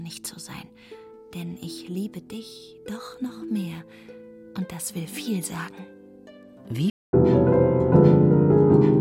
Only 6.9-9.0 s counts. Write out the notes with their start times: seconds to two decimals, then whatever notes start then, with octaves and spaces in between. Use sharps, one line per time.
7.13 F1 E2 B2 G3 B4
7.33 C#5
7.47 B4
7.52 C5
7.92 G1 F2 D3 F3 G#3 B4
8.31 A#4
8.50 G#4
8.70 C#2 C3 D#3 G#3 G4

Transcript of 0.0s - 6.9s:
nicht zu sein, denn ich liebe dich doch noch mehr. Und das will viel sagen. Wie